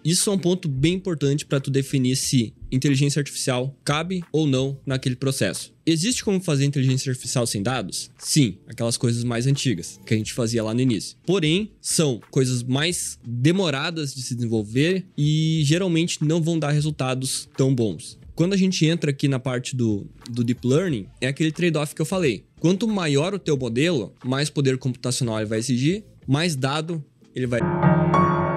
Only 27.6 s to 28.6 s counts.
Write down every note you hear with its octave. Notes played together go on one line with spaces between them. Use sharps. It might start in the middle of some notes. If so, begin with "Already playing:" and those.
Already playing: F#1 F2 D#3
F2 D#3
F#1 C#6